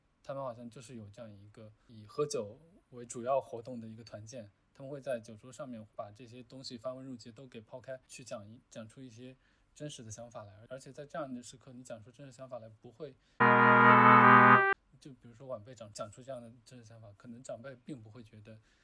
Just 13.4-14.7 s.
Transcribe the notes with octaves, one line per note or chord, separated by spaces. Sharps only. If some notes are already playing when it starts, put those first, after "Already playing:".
Already playing: B2 G#3 B3 A#4
A4
G4